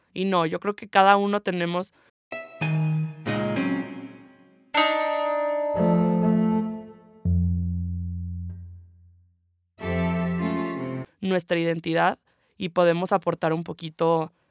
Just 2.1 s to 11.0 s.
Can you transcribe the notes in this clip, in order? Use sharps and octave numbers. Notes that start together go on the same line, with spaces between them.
E5
D#3 G#5
C#2 A#2 G#3 D#4
F#3 C4 C#4
D4 D#4
F3 A3
A3
F2
F2 F3 C4 G4 A4 E5
F#3 G#3 A3 C#4 F4
C3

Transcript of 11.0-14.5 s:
nuestra identidad y podemos aportar un poquito